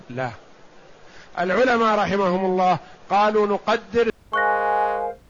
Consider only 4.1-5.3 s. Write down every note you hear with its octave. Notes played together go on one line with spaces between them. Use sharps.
G#3 A#4 C5 F5 G#5 C#6 F#6 A#6